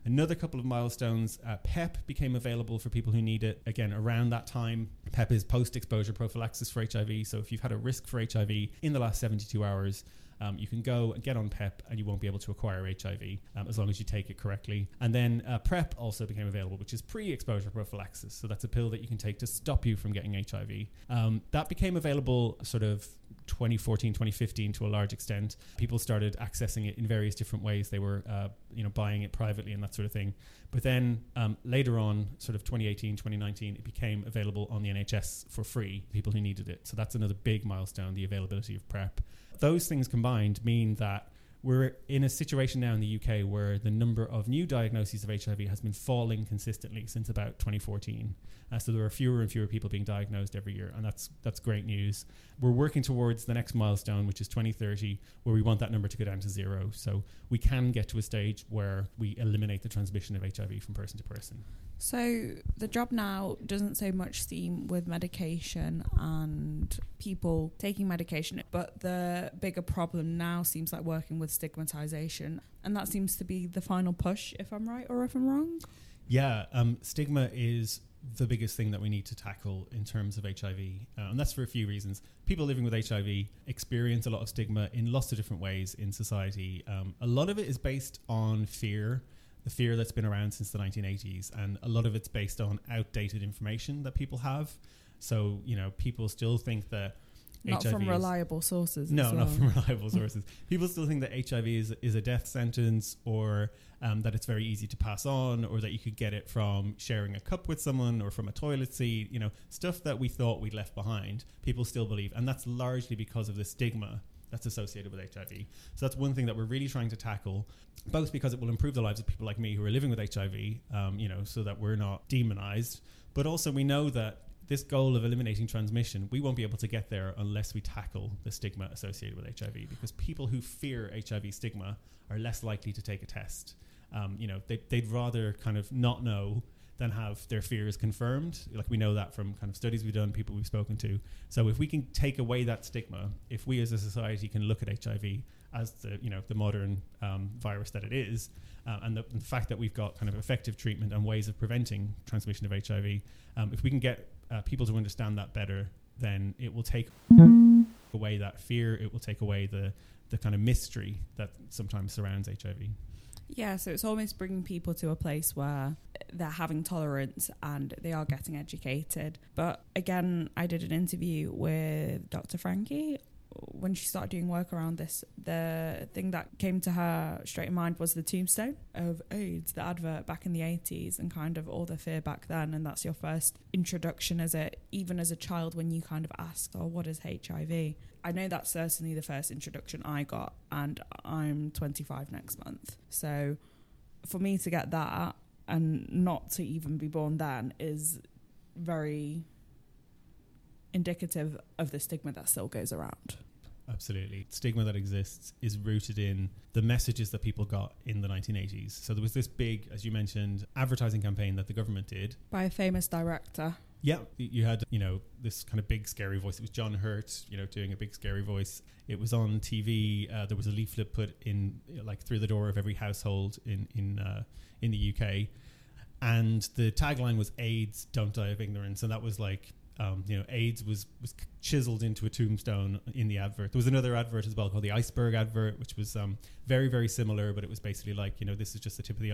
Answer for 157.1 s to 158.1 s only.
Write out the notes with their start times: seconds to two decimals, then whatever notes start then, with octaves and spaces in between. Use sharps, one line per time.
157.31 A#3
157.38 E3
157.45 A#3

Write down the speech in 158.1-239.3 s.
away that fear. It will take away the the kind of mystery that sometimes surrounds HIV. Yeah, so it's almost bringing people to a place where they're having tolerance and they are getting educated. But again, I did an interview with Dr. Frankie when she started doing work around this, the thing that came to her straight in mind was the tombstone of AIDS, the advert back in the 80s, and kind of all the fear back then. And that's your first introduction as a, even as a child, when you kind of asked, oh, what is HIV? I know that's certainly the first introduction I got, and I'm 25 next month. So for me to get that and not to even be born then is very indicative of the stigma that still goes around. Absolutely. Stigma that exists is rooted in the messages that people got in the 1980s. So there was this big, as you mentioned, advertising campaign that the government did by a famous director. Yeah, you had, you know, this kind of big scary voice. It was John Hurt, you know, doing a big scary voice. It was on TV. Uh, there was a leaflet put in, like, through the door of every household in in uh, in the UK, and the tagline was "AIDS, don't die of ignorance," and that was like um, you know, AIDS was was chiseled into a tombstone in the advert. There was another advert as well called the iceberg advert, which was um, very very similar, but it was basically like you know this is just the tip of the